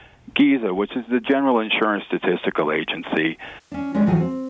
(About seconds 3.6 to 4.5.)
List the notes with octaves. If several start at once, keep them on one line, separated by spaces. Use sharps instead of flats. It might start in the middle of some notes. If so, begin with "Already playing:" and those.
C#4 D4
G#3 C#4 G4 G#4 D5
A2 E3 F#3 F4 G#4
C4